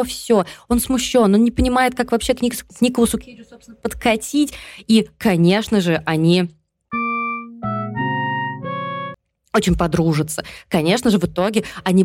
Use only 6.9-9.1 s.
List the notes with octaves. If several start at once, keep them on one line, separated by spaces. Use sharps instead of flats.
A#3 D6
A#2 G#3 E5 F#5
C#3 C4 F#4 A#5
F3 C5 C#5